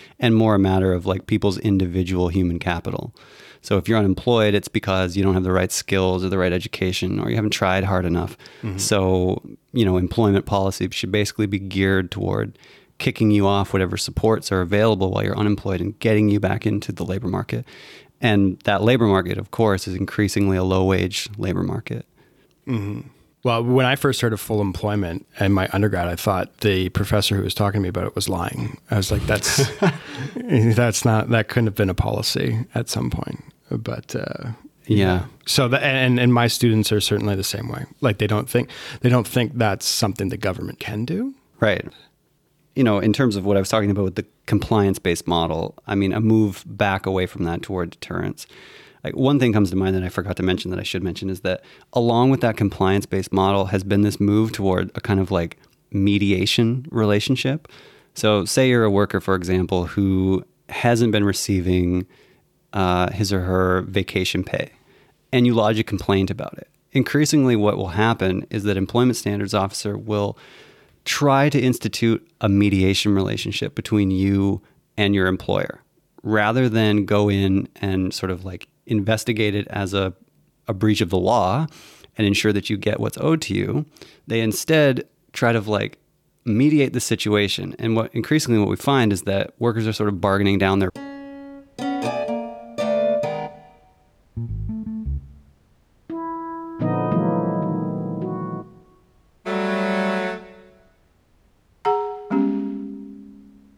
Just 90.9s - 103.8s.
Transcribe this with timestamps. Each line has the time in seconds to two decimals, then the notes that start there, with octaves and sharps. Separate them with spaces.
90.95 C#4
91.78 B3 C#4
92.02 B2 A3 B3 A#4 D5 G#5
92.28 A#3
92.78 D2 A3 A#3 B4 D5
93.23 D#3 G#3 B3 A#4
94.37 A#2
94.49 G#1
94.69 A3
94.86 A3
95.05 C#2
96.10 E4
96.79 A#2 D3 F3 B3 D#4 D#5
97.11 E3 F#3 G#3 A#3 E4
97.62 D#3
98.22 F#4
99.47 F#3 G3 A3
101.85 G#4 F#5 A#5
102.30 G3 G#3 B3 C#4 G4